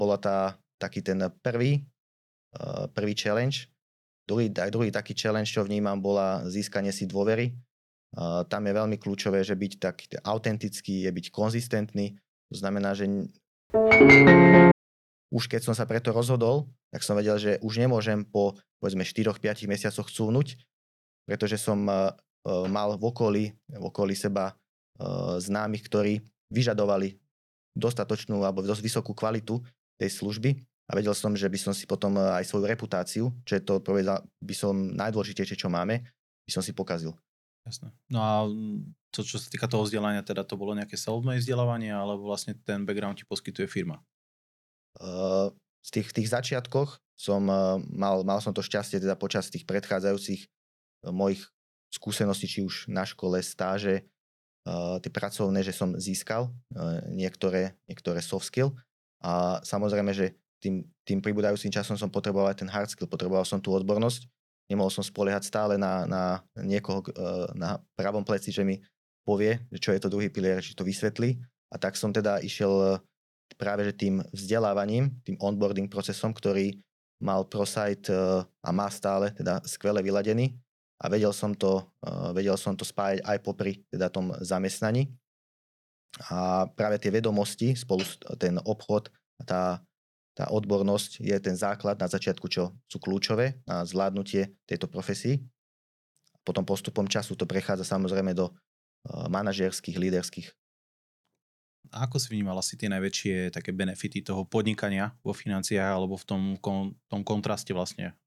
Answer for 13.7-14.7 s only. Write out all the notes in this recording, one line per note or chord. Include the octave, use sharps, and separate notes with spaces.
A3
C#7
C#3
C7
F3 A#6
F3